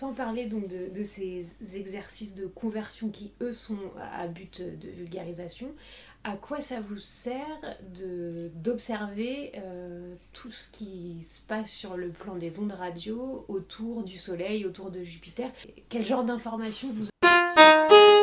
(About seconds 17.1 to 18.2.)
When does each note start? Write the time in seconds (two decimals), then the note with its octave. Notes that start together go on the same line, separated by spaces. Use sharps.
17.23 F4
17.57 D#4
17.90 G#4